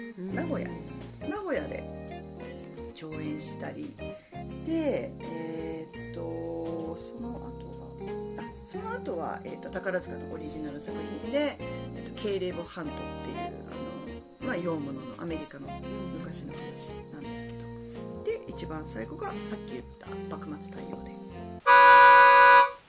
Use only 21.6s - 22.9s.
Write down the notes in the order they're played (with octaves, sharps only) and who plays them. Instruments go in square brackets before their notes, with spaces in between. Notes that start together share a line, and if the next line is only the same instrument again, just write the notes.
[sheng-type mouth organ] B4 C#5 D6 D#6 F#6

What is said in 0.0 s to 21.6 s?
ん。名古屋。名古屋で上演したりでえーっとその後はあその後は、えーっと宝塚のオリジナル作品で「えーっとケイレボハント」っていうあの、まあ、洋物のアメリカの昔の話なんですけど。で一番最後がさっき言った「幕末太陽で」